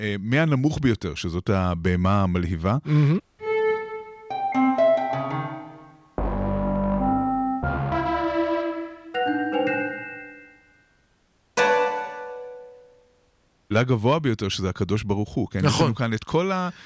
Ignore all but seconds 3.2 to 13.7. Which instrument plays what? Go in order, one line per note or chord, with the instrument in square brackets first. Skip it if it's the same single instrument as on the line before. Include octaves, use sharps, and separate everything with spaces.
[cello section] A4
[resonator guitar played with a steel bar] G5
C4
E5
G5
C#3
D#3
[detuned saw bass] G1 [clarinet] G3
[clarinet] C4
[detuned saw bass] C#2 [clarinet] F5
[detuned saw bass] E4
[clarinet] D5
[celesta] B4 F#5 F#6 A#6 F7
D4 D#4 G6
D4 B4 C5 G5 G#5 F7
F#6 G6 A#6 C7 E7
[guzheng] B4 C#5 D5 F#5 A5